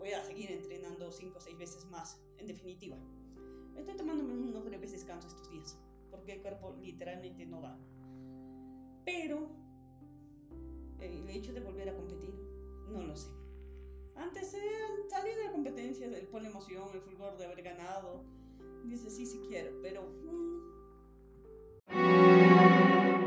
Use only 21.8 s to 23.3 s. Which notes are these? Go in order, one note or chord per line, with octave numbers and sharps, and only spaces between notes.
F3 G3 B3 C#4 F#4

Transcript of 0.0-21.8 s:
Voy a seguir entrenando cinco o seis veces más, en definitiva. Estoy tomándome unos breves descansos estos días, porque el cuerpo literalmente no va. Pero el hecho de volver a competir, no lo sé. Antes salir de la competencia, el por la emoción, el fulgor de haber ganado. Dice, sí, sí quiero, pero mm,